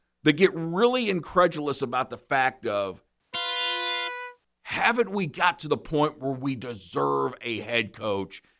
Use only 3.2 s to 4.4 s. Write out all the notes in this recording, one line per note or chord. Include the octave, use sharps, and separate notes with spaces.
F4 B4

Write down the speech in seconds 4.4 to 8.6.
haven't we got to the point where we deserve a head coach?